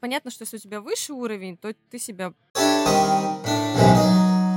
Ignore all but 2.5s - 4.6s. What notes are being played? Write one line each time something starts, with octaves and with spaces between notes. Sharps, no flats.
D4 E4 G4 A4 C#5
D#3 G3 C4 C#6 D#6
A2 D4
B1 F#2 A2 C3 E3 G#3
F#3 D#4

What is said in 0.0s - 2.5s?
Понятно, что если у тебя выше уровень, то ты себя